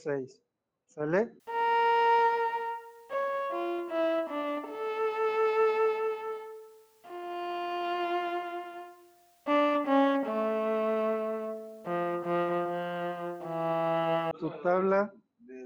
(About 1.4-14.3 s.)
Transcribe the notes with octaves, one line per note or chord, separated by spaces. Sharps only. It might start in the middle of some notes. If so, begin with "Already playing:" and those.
A#4
C#5
F4
E4
D4
A4
F4
D4
C#4
A3
F3
F3
F3
E3